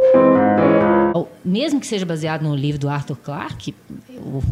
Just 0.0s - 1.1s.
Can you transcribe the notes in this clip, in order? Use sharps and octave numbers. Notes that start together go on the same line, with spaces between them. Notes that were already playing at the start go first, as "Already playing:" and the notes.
Already playing: C5
E3 G#3 C4
G#2
E3 G#3 C#4
C#2